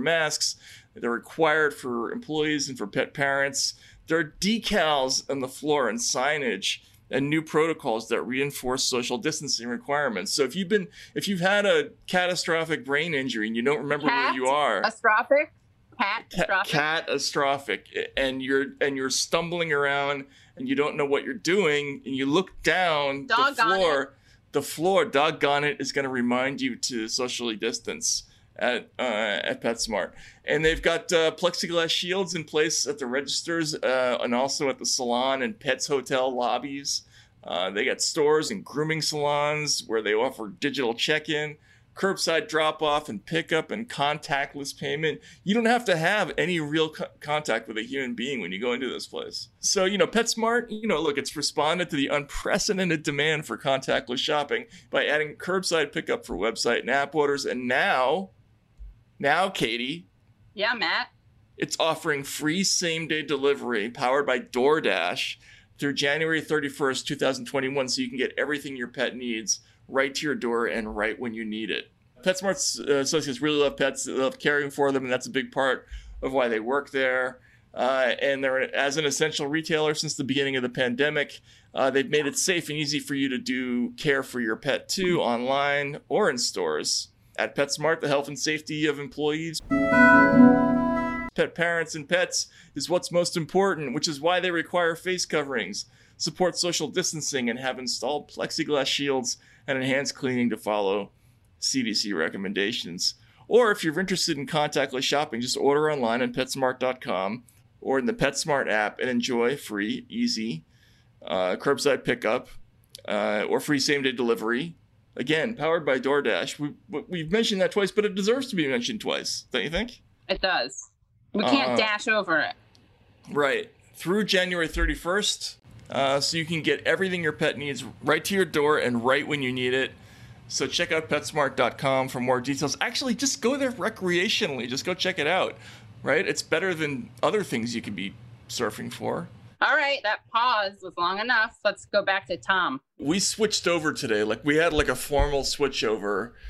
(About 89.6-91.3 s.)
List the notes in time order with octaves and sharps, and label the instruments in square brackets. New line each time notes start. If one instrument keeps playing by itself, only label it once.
[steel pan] C#4 [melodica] E5
[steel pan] B3 [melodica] B4
[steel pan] C#4 [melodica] E4
[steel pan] B3 [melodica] E4
[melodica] E4
E4
E5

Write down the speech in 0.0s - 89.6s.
masks. They're required for employees and for pet parents. There are decals on the floor and signage and new protocols that reinforce social distancing requirements. So if you've been, if you've had a catastrophic brain injury and you don't remember Cat- where you are, catastrophic, catastrophic, catastrophic, and you're and you're stumbling around and you don't know what you're doing, and you look down Dog the floor, the floor, doggone it, is going to remind you to socially distance at uh, at PetSmart, and they've got uh, plexiglass shields in place at the registers uh, and also at the salon and Pets Hotel lobbies. Uh, they got stores and grooming salons where they offer digital check-in curbside drop off and pickup and contactless payment. You don't have to have any real co- contact with a human being when you go into this place. So, you know, PetSmart, you know, look, it's responded to the unprecedented demand for contactless shopping by adding curbside pickup for website and app orders. And now, now, Katie. Yeah, Matt. It's offering free same day delivery powered by DoorDash through January 31st, 2021, so you can get everything your pet needs right to your door and right when you need it. PetSmart uh, associates really love pets, they love caring for them, and that's a big part of why they work there. Uh, and they're as an essential retailer since the beginning of the pandemic. Uh, they've made it safe and easy for you to do care for your pet too, online or in stores. At PetSmart, the health and safety of employees,